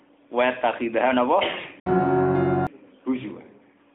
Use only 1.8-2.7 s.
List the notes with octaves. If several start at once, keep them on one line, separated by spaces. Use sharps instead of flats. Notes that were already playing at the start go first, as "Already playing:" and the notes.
F#1 F#2 C#3 F3 F#3 F#4
F4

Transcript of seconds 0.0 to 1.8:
wa takhidaha napa